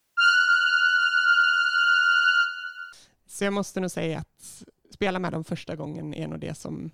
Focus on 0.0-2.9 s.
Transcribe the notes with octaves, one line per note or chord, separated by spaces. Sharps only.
F6 F#6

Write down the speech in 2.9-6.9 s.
Så jag måste nog säga att spela med dem första gången är nog det som